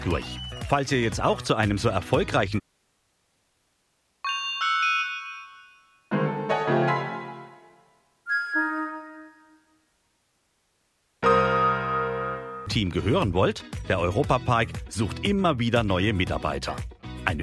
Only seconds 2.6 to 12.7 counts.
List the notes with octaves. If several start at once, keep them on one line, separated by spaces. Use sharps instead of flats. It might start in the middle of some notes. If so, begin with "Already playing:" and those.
C#6 G6 F7
E6 F#6 C#7
D#7
D3 D#3 G#3 C5
A4
A4 C#5 D#5 F#5 G#5
C#3 F3 A3 F4 G4
F5 G#5 B5 C6 E6 B6
F6 G#6
D#4
C2 A#4 C5 D#6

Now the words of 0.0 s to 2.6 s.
durch. Falls ihr jetzt auch zu einem so erfolgreichen